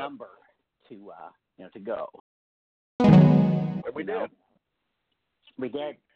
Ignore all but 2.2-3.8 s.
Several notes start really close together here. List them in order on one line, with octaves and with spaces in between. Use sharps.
B3 G#3 D#3 F#3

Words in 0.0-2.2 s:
number to, uh, you know, to go.